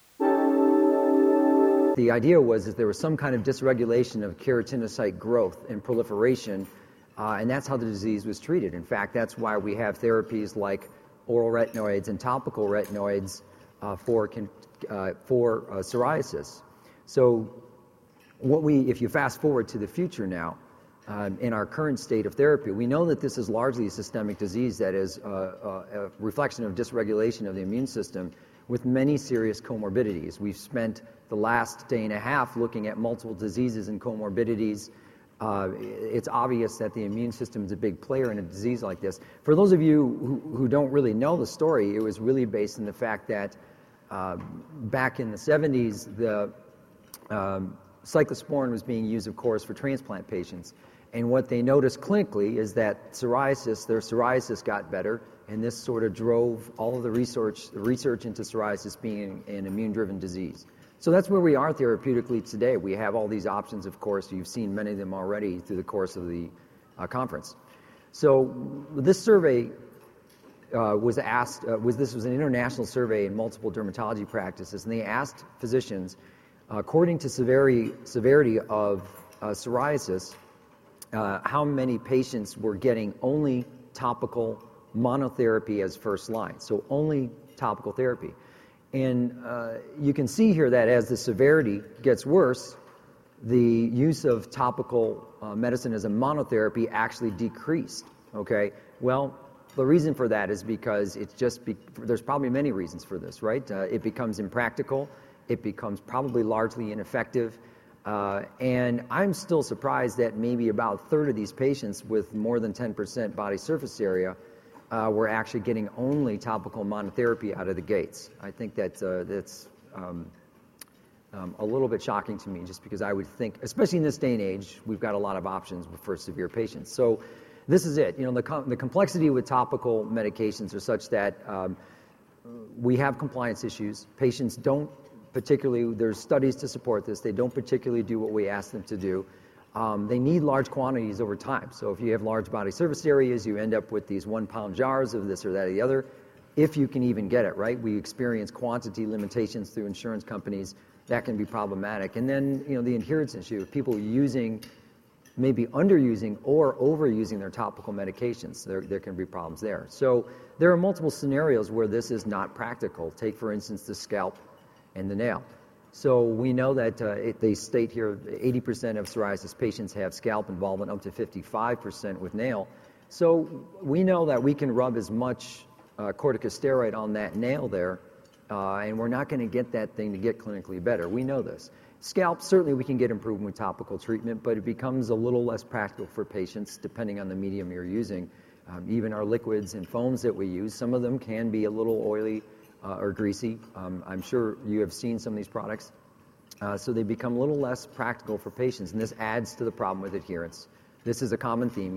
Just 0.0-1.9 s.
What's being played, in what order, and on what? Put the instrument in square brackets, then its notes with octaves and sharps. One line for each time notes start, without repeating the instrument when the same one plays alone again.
[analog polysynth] C#4 D#4 G4 A4 A5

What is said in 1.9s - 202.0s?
the idea was is there was some kind of dysregulation of keratinocyte growth and proliferation, uh, and that's how the disease was treated. In fact, that's why we have therapies like oral retinoids and topical retinoids uh, for, uh, for uh, psoriasis. So what we, if you fast forward to the future now, um, in our current state of therapy, we know that this is largely a systemic disease that is uh, uh, a reflection of dysregulation of the immune system with many serious comorbidities. We've spent the last day and a half looking at multiple diseases and comorbidities. Uh, it's obvious that the immune system is a big player in a disease like this. For those of you who, who don't really know the story, it was really based in the fact that uh, back in the 70s, the um, cyclosporin was being used, of course, for transplant patients. And what they noticed clinically is that psoriasis, their psoriasis got better, and this sort of drove all of the research, research into psoriasis being an immune-driven disease. So that's where we are therapeutically today. We have all these options, of course. You've seen many of them already through the course of the uh, conference. So this survey uh, was asked, uh, was this was an international survey in multiple dermatology practices, and they asked physicians According to severity, severity of uh, psoriasis, uh, how many patients were getting only topical monotherapy as first line, so only topical therapy. And uh, you can see here that as the severity gets worse, the use of topical uh, medicine as a monotherapy actually decreased. Okay, well, the reason for that is because it's just be- there's probably many reasons for this, right? Uh, it becomes impractical it becomes probably largely ineffective. Uh, and I'm still surprised that maybe about a third of these patients with more than 10% body surface area uh, were actually getting only topical monotherapy out of the gates. I think that uh, that's um, um, a little bit shocking to me, just because I would think, especially in this day and age, we've got a lot of options for severe patients. So this is it. You know, the, com- the complexity with topical medications are such that um, we have compliance issues. Patients don't particularly, there's studies to support this. They don't particularly do what we ask them to do. Um, they need large quantities over time. So if you have large body surface areas, you end up with these one pound jars of this or that or the other, if you can even get it, right? We experience quantity limitations through insurance companies. That can be problematic. And then, you know, the adherence issue, of people using, maybe underusing or overusing their topical medications. There, there can be problems there. So there are multiple scenarios where this is not practical. Take, for instance, the scalp and the nail. So we know that uh, it, they state here 80% of psoriasis patients have scalp involvement, up to 55% with nail. So we know that we can rub as much uh, corticosteroid on that nail there, uh, and we're not going to get that thing to get clinically better. We know this. Scalp, certainly we can get improvement with topical treatment, but it becomes a little less practical for patients depending on the medium you're using. Um, even our liquids and foams that we use, some of them can be a little oily or greasy. Um, I'm sure you have seen some of these products. Uh, so they become a little less practical for patients, and this adds to the problem with adherence. This is a common theme.